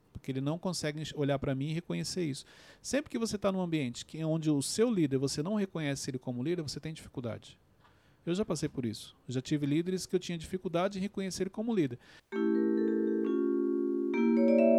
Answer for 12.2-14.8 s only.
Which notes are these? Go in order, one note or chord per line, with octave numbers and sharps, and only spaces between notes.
A3 C#4 E4 G4
A#4
A4
G4
G4
A3 C#4 F4
A#3 E4 G4
C#5
D5
E5